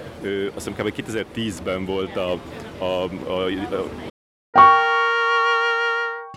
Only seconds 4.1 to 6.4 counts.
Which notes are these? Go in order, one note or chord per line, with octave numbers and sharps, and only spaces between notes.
A#4 G5 C#6